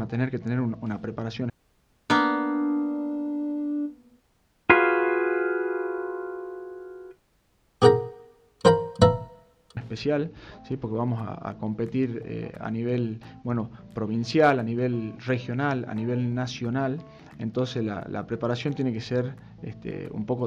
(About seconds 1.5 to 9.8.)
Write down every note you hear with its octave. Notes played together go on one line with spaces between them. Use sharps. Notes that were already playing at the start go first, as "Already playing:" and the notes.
A#3 B3 D4
F4 F#4 G#4 B4 F5
G4 G#4 A#4 F#5 G5 A#5
A#4 C5 F5 G5 A#5 B5
B4 E5 F5 A5 A#5